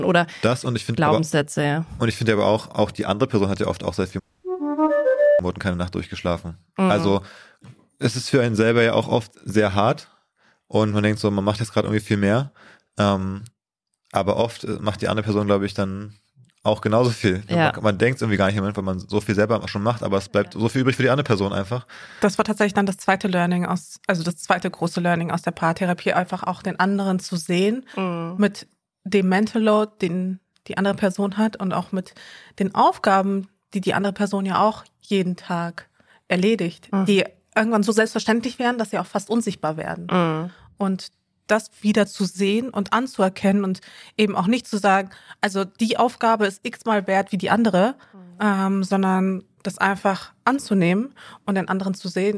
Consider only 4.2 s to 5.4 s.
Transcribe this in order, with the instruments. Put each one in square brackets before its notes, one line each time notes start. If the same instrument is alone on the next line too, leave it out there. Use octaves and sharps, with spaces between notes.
[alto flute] F#4
D4
D#4
D5
C5
D5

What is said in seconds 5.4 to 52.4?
Monaten keine Nacht durchgeschlafen. Mhm. Also es ist für einen selber ja auch oft sehr hart und man denkt so, man macht jetzt gerade irgendwie viel mehr. Ähm, aber oft macht die andere Person, glaube ich, dann auch genauso viel. Ja. Man, man denkt irgendwie gar nicht im Moment, weil man so viel selber schon macht, aber es bleibt so viel übrig für die andere Person einfach. Das war tatsächlich dann das zweite Learning aus, also das zweite große Learning aus der Paartherapie, einfach auch den anderen zu sehen mhm. mit dem Mental Load, den die andere Person hat und auch mit den Aufgaben, die die andere Person ja auch jeden Tag erledigt, mhm. die irgendwann so selbstverständlich werden, dass sie auch fast unsichtbar werden. Mhm. Und das wieder zu sehen und anzuerkennen und eben auch nicht zu sagen, also die Aufgabe ist x-mal wert wie die andere, mhm. ähm, sondern das einfach anzunehmen und den anderen zu sehen.